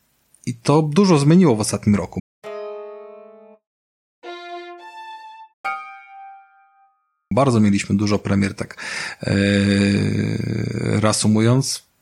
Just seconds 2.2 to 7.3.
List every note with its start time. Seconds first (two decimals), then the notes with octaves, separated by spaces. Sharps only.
2.44 G#3 A3 D#5
4.25 F4
4.78 A5
5.64 G5 D#6 F6 C#7 D7